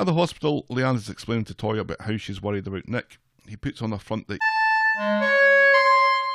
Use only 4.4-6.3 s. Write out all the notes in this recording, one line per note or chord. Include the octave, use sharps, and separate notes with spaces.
A5
G#3
C#5
C6